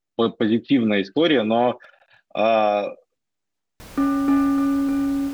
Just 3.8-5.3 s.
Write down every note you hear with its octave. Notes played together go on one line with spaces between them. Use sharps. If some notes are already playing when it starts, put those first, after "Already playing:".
C#4
C#4
C#4
C#4